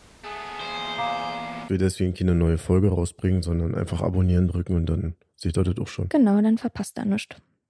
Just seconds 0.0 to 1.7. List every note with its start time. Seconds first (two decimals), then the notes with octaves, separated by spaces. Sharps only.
0.24 A3 B3 G#4
0.60 E2 A#2 C5
0.98 F5 A#5 D6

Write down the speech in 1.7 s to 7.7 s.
wir deswegen keine neue Folge rausbringen, sondern einfach abonnieren drücken und dann seht ihr das auch schon. Genau, dann verpasst ihr nichts.